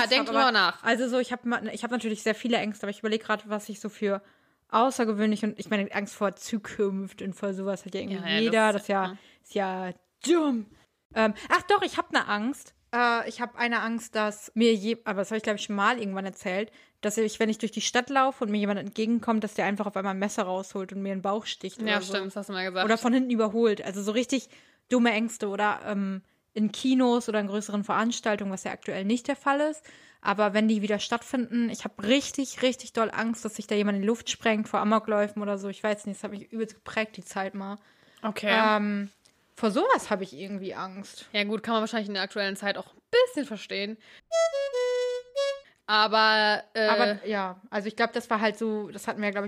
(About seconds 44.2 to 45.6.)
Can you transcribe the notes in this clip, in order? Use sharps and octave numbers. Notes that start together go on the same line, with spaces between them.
E5
C#5
B4
C#5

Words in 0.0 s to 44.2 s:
Ja, denk habe. drüber nach. Also so, ich habe ich hab natürlich sehr viele Ängste, aber ich überlege gerade, was ich so für außergewöhnlich und ich meine Angst vor Zukunft und vor sowas hat ja irgendwie Ja, ja, jeder. das ist- ja ist ja dumm. Ähm, ach doch, ich habe eine Angst. Äh, ich habe eine Angst, dass mir je, aber das habe ich glaube ich schon mal irgendwann erzählt, dass ich, wenn ich durch die Stadt laufe und mir jemand entgegenkommt, dass der einfach auf einmal ein Messer rausholt und mir einen Bauch sticht. ja, oder so. stimmt, das hast du mal gesagt. Oder von hinten überholt. Also so richtig dumme Ängste oder ähm, in Kinos oder in größeren Veranstaltungen, was ja aktuell nicht der Fall ist. Aber wenn die wieder stattfinden, ich habe richtig, richtig doll Angst, dass sich da jemand in die Luft sprengt vor Amokläufen oder so. Ich weiß nicht, das hat mich übelst geprägt, die Zeit mal. okay. Ähm, vor sowas habe ich irgendwie Angst. ja, gut, kann man wahrscheinlich in der aktuellen Zeit auch ein bisschen verstehen.